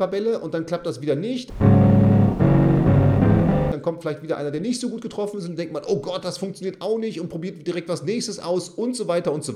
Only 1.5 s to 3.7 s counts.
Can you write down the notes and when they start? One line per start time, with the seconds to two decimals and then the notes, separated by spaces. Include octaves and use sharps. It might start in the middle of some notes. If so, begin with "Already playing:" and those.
1.61 G#2 C#3 F#3
2.39 F#1 F#2 C#3 E3
2.85 G1 G2 C#3 G3
3.22 D#1 G#2 E3 C4
3.46 D2 G3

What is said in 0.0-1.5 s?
paar Bälle und dann klappt das wieder nicht,